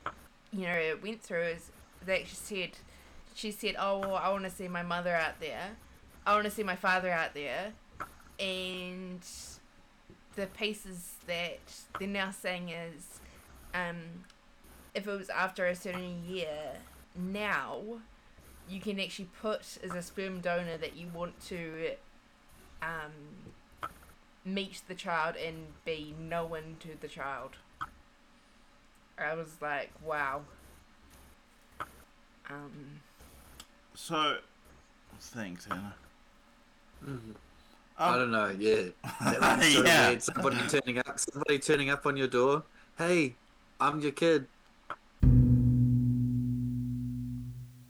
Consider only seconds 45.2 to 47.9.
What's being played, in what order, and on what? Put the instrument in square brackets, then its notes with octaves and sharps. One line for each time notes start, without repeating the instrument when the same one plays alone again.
[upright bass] A#1 B2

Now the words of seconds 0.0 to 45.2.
you know it went through is they actually said she said, "Oh, well, I want to see my mother out there. I want to see my father out there," and the pieces that they're now saying is, um, if it was after a certain year, now you can actually put as a sperm donor that you want to, um, meet the child and be known to the child. I was like, wow. Um, So, thanks, Hannah. I Um, don't know. Yeah, so Yeah. weird. Somebody turning up. Somebody turning up on your door. Hey, I'm your kid.